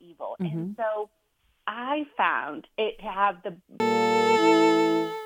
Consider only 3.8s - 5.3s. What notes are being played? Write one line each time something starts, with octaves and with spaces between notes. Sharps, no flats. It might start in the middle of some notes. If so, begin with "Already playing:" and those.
Already playing: A#2 G3 A#3 A4
E3 A3 E4